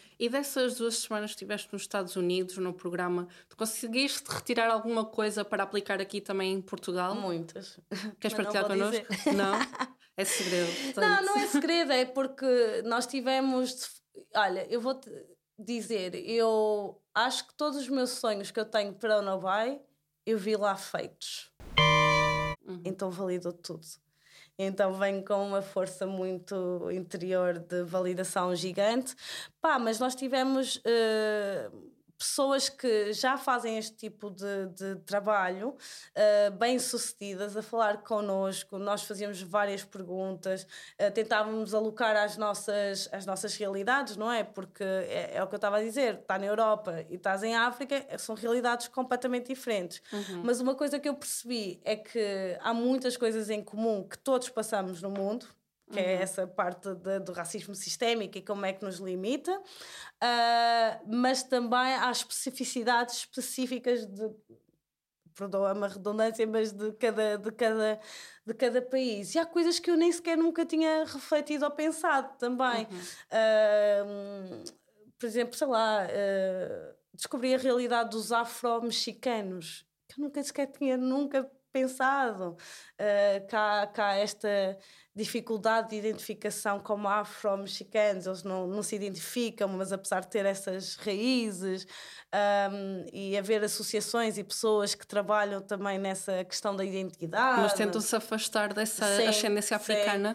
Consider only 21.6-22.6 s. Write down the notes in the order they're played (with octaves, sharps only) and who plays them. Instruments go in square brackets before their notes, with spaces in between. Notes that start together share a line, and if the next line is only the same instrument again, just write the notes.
[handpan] D#3 [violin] D5 [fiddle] B5 [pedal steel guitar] C6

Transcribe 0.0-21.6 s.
E dessas duas semanas que estiveste nos Estados Unidos, no programa, tu conseguiste retirar alguma coisa para aplicar aqui também em Portugal? Muitas. Queres Mas partilhar connosco? Não? É segredo. Portanto. Não, não é segredo, é porque nós tivemos. Olha, eu vou-te dizer, eu acho que todos os meus sonhos que eu tenho para o Nobai, eu vi lá feitos.